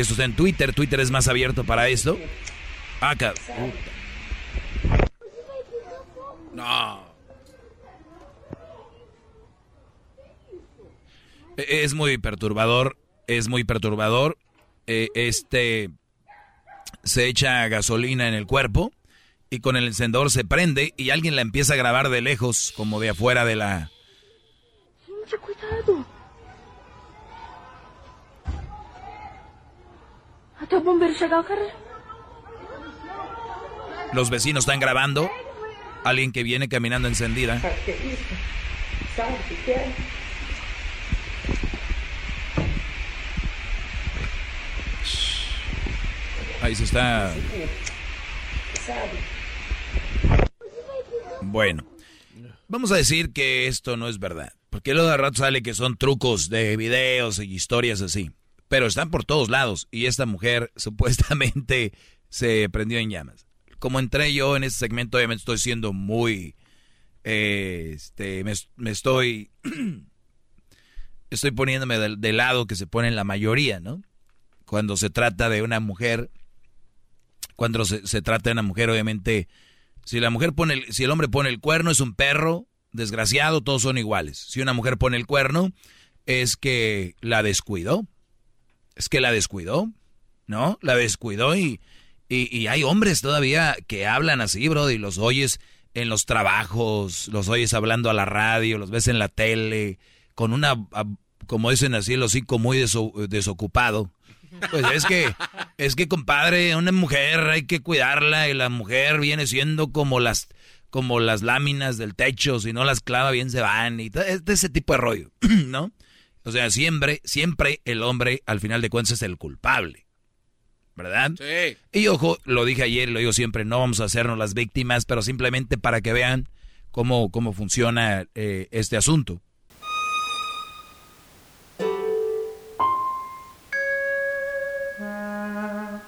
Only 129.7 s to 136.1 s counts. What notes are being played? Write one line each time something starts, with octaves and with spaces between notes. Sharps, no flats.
D#6
F#4 G4 A4 B4 D5
C6
C#5 G#6 C#7
G#3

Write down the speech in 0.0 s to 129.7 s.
esto está en Twitter. Twitter es más abierto para esto. Acá. No. E- Es muy perturbador, es muy perturbador. Eh, este se echa gasolina en el cuerpo y con el encendedor se prende y alguien la empieza a grabar de lejos, como de afuera de la... Mucho cuidado. Los vecinos están grabando. Alguien que viene caminando encendida. Ahí se está... Bueno, vamos a decir que esto no es verdad. Porque luego de rato sale que son trucos de videos y historias así. Pero están por todos lados. Y esta mujer supuestamente se prendió en llamas. Como entré yo en este segmento, obviamente estoy siendo muy eh, este, me, estoy, estoy poniéndome del, lado que se pone la mayoría, ¿no? Cuando se trata de una mujer, cuando se, se trata de una mujer, obviamente, si la mujer pone, el, si el hombre pone el cuerno es un perro, desgraciado, todos son iguales. Si una mujer pone el cuerno, es que la descuidó. Es que la descuidó, ¿no? La descuidó y, y, hay hombres todavía que hablan así, bro, y los oyes en los trabajos, los oyes hablando a la radio, los ves en la tele, con una, como dicen así, el hocico muy desocupado. Pues es que, es que compadre, una mujer hay que cuidarla y la mujer viene siendo como las, como las láminas del techo, si no las clava bien se van y todo, ese tipo de rollo, ¿no? O sea, siempre, siempre el hombre al final de cuentas es el culpable. ¿Verdad? Sí. Y ojo, lo dije ayer y lo digo siempre, no vamos a hacernos las víctimas, pero simplemente para que vean cómo, cómo funciona eh, este asunto